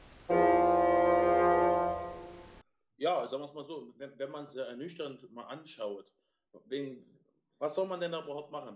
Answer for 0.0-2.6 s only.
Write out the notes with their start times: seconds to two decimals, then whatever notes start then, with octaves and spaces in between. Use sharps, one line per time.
0.30 E2 F3